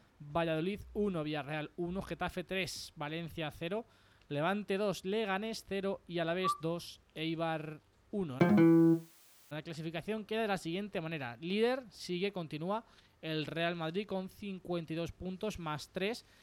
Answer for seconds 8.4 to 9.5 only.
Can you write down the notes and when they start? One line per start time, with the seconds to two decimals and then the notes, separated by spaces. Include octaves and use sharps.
8.41 F3
8.49 G#2
8.57 E3